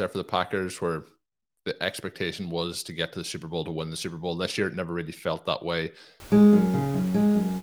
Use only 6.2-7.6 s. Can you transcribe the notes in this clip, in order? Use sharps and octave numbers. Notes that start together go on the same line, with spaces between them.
G#3
F#2
C#3
F#2
G#3
F#2